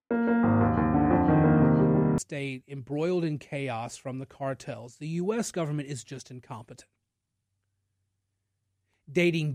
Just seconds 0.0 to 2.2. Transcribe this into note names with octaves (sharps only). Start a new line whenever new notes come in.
A#3
A#3
G#1
D#2
D#2
D3
F2
D#3
A#3
C3
G3
G3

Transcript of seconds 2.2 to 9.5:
state embroiled in chaos from the cartels, the U.S. government is just incompetent. Dating